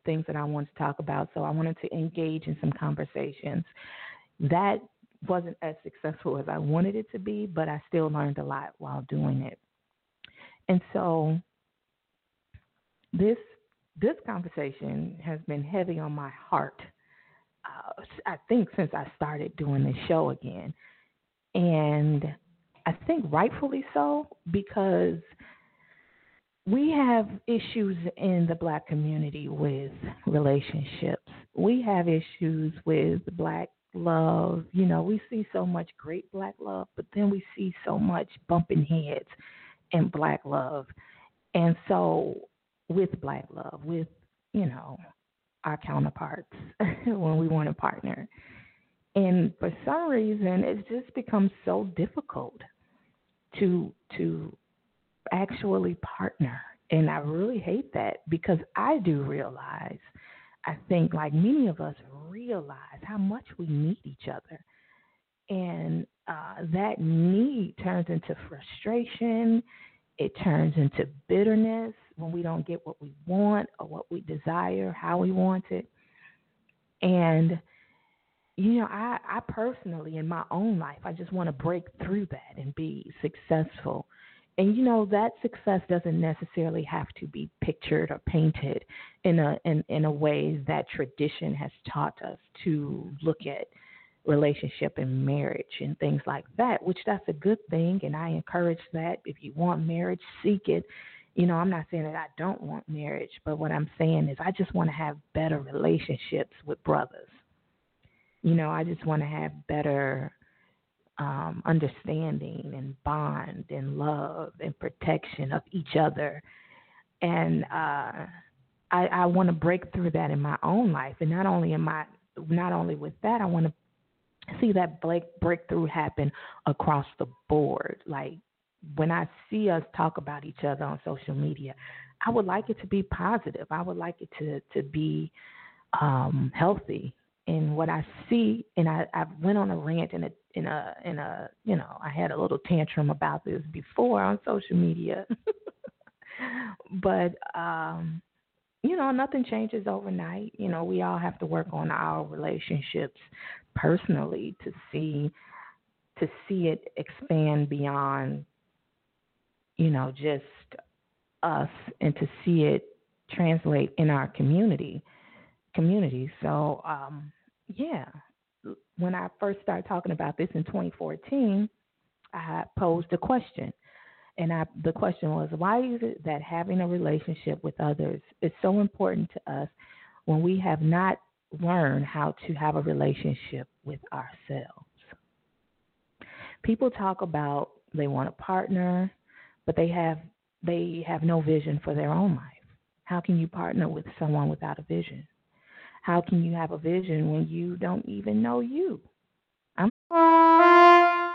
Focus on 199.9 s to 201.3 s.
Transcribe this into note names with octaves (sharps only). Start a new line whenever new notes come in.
E4
F4